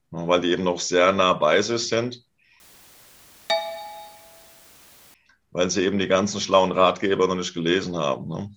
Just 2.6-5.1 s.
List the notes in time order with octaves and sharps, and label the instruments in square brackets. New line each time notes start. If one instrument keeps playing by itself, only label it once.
[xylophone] E5 G#5